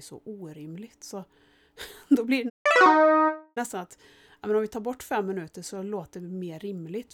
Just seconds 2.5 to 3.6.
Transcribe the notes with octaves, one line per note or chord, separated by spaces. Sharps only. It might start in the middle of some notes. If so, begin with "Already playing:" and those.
D5
E5
B4
F#4
D#4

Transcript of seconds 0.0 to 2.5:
så orimligt. Så då blir det